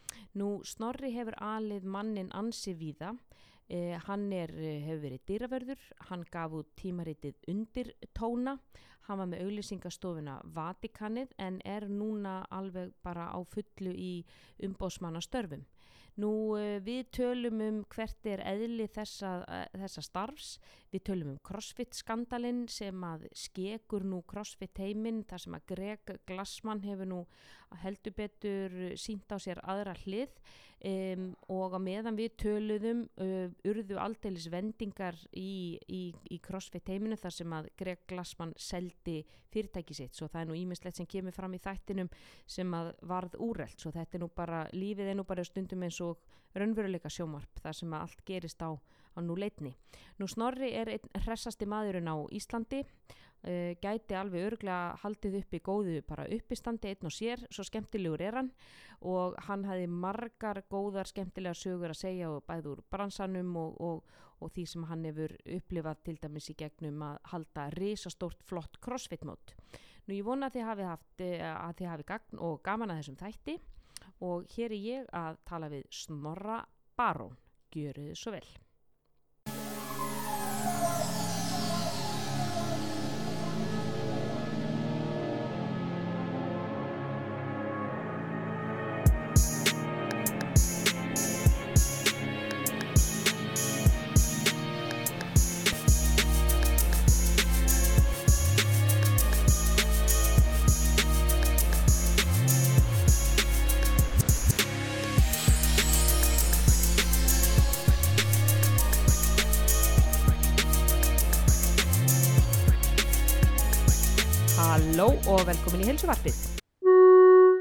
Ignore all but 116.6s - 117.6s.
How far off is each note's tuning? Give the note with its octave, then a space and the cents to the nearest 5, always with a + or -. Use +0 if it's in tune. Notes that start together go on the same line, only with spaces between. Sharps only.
F#4 +0